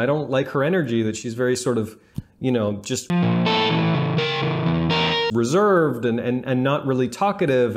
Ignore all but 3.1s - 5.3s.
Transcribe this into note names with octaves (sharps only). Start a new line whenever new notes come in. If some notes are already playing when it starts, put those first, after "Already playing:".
Already playing: F3
A#2
A3 A4
E3
C#3
C#3 A#4
E3
E2
E2 A#4